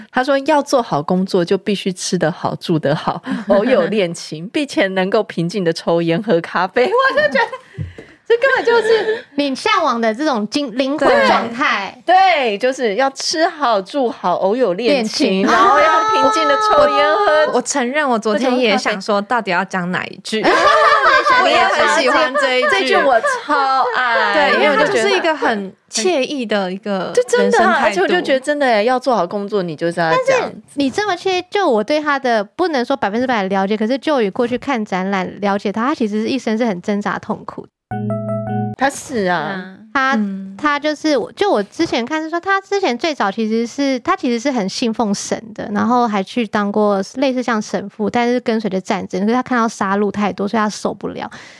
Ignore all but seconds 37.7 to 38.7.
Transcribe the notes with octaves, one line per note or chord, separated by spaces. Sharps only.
A#2 G#3 F#5
E5
E5
A#2 G#3 F#5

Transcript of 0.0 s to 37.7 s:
他说，要做好工作，就必须吃得好、住得好，偶有恋情， 并且能够平静的抽烟喝咖啡。我就觉得。这根本就是你向往的这种精灵魂状态，对，就是要吃好住好，偶有恋情，然后要 平静的抽烟喝。我承认，我昨天也想说，到底要讲哪一句？我也很喜欢这一句，这句我超爱。对，因为我就觉得是一个很惬意的一个，就真的，而且我就觉得真的要做好工作，你就是要这样。但是你这么惬，就我对他的不能说百分之百的了解，可是就以过去看展览了解他，他其实是一生是很挣扎痛苦的。